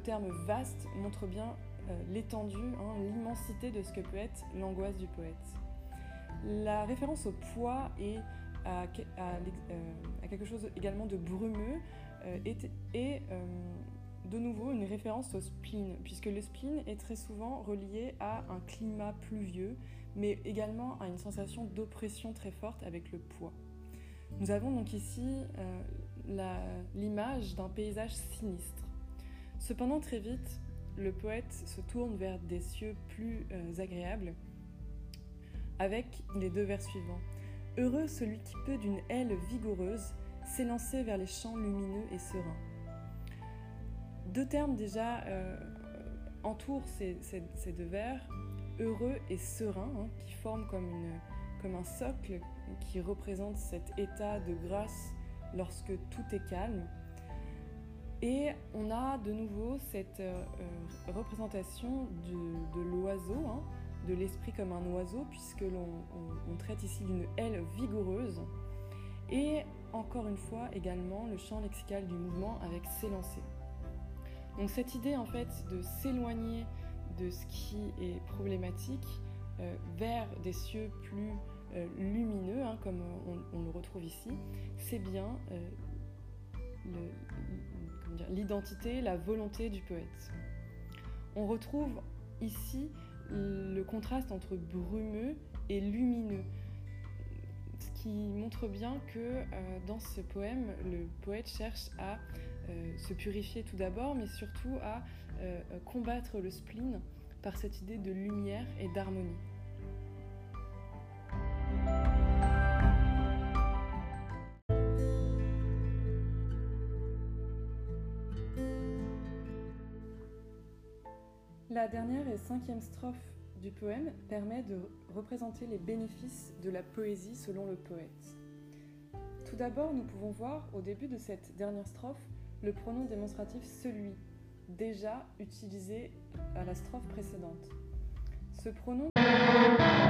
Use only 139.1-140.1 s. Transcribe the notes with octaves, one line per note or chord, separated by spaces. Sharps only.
A#3 B3
C#2 E4